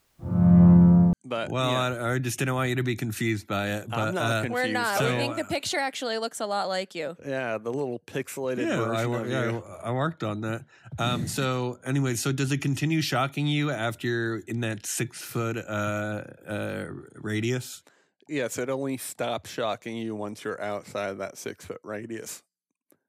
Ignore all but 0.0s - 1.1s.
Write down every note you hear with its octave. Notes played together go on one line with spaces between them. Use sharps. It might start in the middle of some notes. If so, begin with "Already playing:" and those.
F2 G#2 C3 F3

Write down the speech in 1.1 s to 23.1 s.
But Well, yeah. I, I just didn't want you to be confused by it. But I'm not uh, confused. We're not. So, we think the uh, picture actually looks a lot like you. yeah, the little pixelated yeah, version I, wor- of yeah, you. I worked on that. Um, so anyway, so does it continue shocking you after you're in that six foot uh, uh, radius? Yes, it only stops shocking you once you're outside that six foot radius.